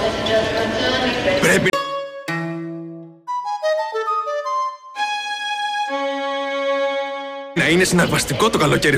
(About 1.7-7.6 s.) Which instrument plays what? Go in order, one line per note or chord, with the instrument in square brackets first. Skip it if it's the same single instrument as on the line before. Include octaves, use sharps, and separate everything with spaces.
[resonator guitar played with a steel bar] C#5
E3
[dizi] B5
G#5
D#5
A5
A4
D#6
D5
C6
[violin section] G#5
C#4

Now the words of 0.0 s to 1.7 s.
Πρέπει